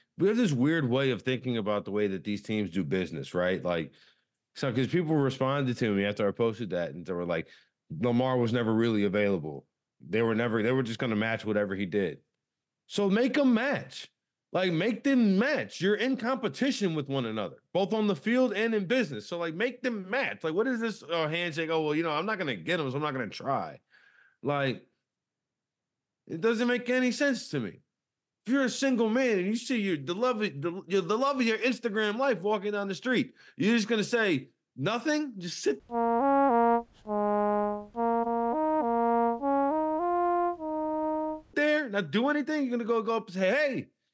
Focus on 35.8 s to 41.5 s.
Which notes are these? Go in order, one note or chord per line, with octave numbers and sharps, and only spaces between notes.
A#3
C#4
A#3
G#3
A#3
A#3
D#4
A#3
C#4
D#4
F4
D#4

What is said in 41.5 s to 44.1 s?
there, not do anything. You're gonna go go up and say, hey,